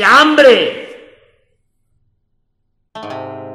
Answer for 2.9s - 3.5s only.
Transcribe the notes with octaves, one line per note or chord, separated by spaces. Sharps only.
A3
G#2
C3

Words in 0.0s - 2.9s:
hambre,